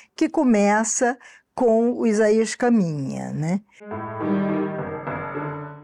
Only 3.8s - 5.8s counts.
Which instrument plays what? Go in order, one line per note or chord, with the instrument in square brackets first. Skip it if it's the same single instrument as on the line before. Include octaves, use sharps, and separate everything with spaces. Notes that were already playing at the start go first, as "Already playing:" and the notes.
Already playing: [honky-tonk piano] G#3
A2
[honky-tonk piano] D#3 [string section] G3
[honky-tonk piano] D#3
F#1
F#1
D3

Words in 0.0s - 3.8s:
que começa com o Isaías Caminha, né?